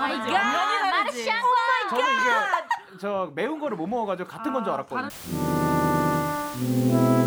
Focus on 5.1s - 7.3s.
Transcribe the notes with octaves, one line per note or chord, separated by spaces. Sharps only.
E2 C3 D#3 F#3 D4
B2 G#3 C4
E4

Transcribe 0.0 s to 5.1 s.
엄연히 다르지. 저는 이게 저 매운 거를 못 먹어가지고 같은 건줄 알았거든요.